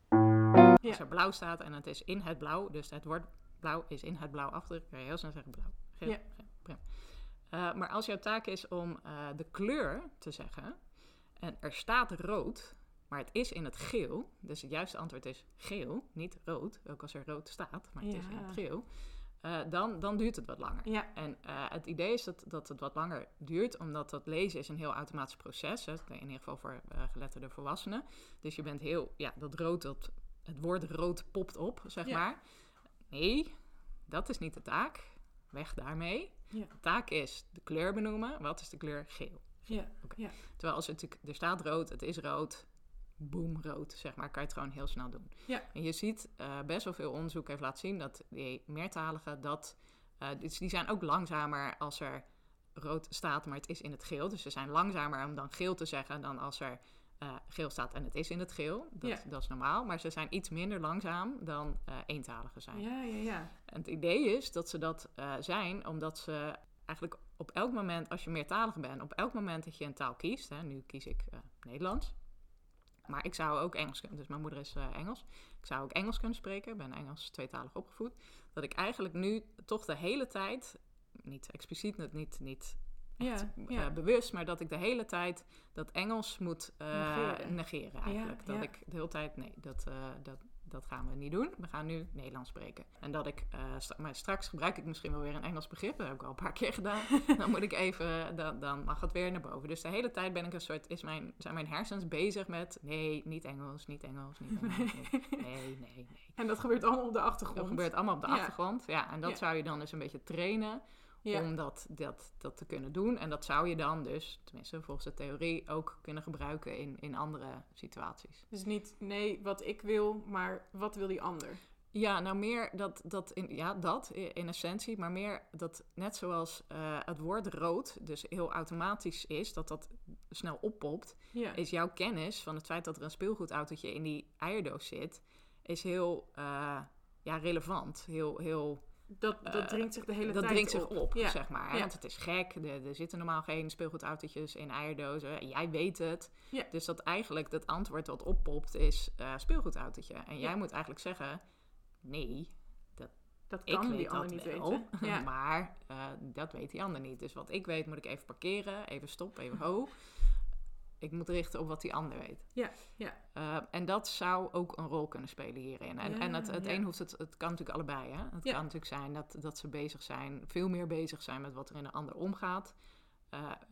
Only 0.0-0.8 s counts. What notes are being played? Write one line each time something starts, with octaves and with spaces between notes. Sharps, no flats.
A2
F#3 B3 F4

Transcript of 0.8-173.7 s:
Ja. Als er blauw staat en het is in het blauw... dus het woord blauw is in het blauw afgedrukt... kan je heel snel zeggen blauw. Geel, Ja. geel. Uh, maar als jouw taak is om uh, de kleur te zeggen en er staat rood, maar het is in het geel, dus het juiste antwoord is geel, niet rood, ook als er rood staat, maar het is in het geel, uh, dan, dan duurt het wat langer. ja, En uh, het idee is dat, dat het wat langer duurt, omdat dat lezen is een heel automatisch proces, hè, in ieder geval voor uh, geletterde volwassenen. Dus je bent heel, ja, dat rood, dat, het woord rood popt op, zeg Ja. maar. Nee, dat is niet de taak. Weg daarmee. Ja. De taak is de kleur benoemen. Wat is de kleur? Geel. ja, Oké. ja. Terwijl als het natuurlijk, er staat rood, het is rood, boem, rood, zeg maar, kan je het gewoon heel snel doen. Ja. En je ziet, uh, best wel veel onderzoek heeft laten zien dat die meertaligen, dat, uh, dus die zijn ook langzamer als er rood staat, maar het is in het geel. Dus ze zijn langzamer om dan geel te zeggen dan als er uh, geel staat en het is in het geel. Dat, Ja. dat is normaal. Maar ze zijn iets minder langzaam dan eentaligen zijn. Ja, ja, ja. En het idee is dat ze dat zijn omdat ze eigenlijk op elk moment, als je meertalig bent, op elk moment dat je een taal kiest, hè, nu kies ik uh, Nederlands, maar ik zou ook Engels kunnen, dus mijn moeder is uh, Engels, ik zou ook Engels kunnen spreken, ik ben Engels tweetalig opgevoed, dat ik eigenlijk nu toch de hele tijd, niet expliciet, niet, niet Ja, uh, ja. bewust, maar dat ik de hele tijd dat Engels moet uh, Negeren. negeren. eigenlijk. Ja, dat ik de hele tijd, nee, dat, dat, dat gaan we niet doen. We gaan nu Nederlands spreken. En dat ik, uh, maar straks gebruik ik misschien wel weer een Engels begrip. Dat heb ik al een paar keer gedaan. dan moet ik even, dan, dan mag het weer naar boven. Dus de hele tijd ben ik een soort, is mijn, zijn mijn hersens bezig met, nee, niet Engels, niet Engels, niet Engels. Nee, nee, nee. nee. En dat gebeurt allemaal op de achtergrond. Dat gebeurt allemaal op de achtergrond, ja. En dat zou je dan dus een beetje trainen om dat, dat, dat te kunnen doen. En dat zou je dan dus, tenminste volgens de theorie, ook kunnen gebruiken in, in andere situaties. Dus niet nee, wat ik wil, maar wat wil die ander? Ja, nou meer dat, dat in, ja, dat in essentie, maar meer dat net zoals uh, het woord rood dus heel automatisch is, dat dat snel oppopt, is jouw kennis van het feit dat er een speelgoedautootje in die eierdoos zit, is heel uh, ja, relevant, heel, heel dat, dat dringt zich de hele dat tijd dringt zich op, zeg maar. Want het is gek. Er, er, zitten normaal geen speelgoedautootjes in eierdozen. Jij weet het. Dus dat eigenlijk het antwoord wat oppopt is uh, speelgoedautootje. En jij moet eigenlijk zeggen... Nee, dat, dat kan ik weet die ander niet weten. maar uh, dat weet die ander niet. Dus wat ik weet moet ik even parkeren. Even stop, even ho ik moet richten op wat die ander weet. Ja, ja. Uh, en dat zou ook een rol kunnen spelen hierin. En, ja, en het, het een hoeft het, het kan natuurlijk allebei. Hè? Het kan natuurlijk zijn dat, dat ze bezig zijn, veel meer bezig zijn met wat er in de ander omgaat. Uh,